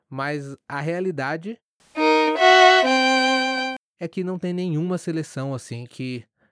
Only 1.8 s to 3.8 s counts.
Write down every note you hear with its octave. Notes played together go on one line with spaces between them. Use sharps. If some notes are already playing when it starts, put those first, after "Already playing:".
D#4 A#4
F#4 E5
C4 G5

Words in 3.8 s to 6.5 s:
é que não tem nenhuma seleção assim que